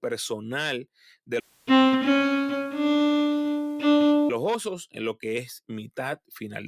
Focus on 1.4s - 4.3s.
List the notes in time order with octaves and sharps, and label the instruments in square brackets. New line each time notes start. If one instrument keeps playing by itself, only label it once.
[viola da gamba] C4
C#4
D4
D4